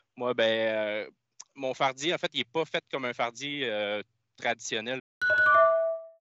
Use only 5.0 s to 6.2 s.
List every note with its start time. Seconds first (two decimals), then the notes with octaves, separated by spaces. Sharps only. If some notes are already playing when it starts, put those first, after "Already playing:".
5.22 F#6
5.30 D#5
5.38 F#6
5.46 D6
5.54 E5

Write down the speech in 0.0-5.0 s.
moi, ben mon fardier, en fait, il n'est pas fait comme un fardier euh, traditionnel.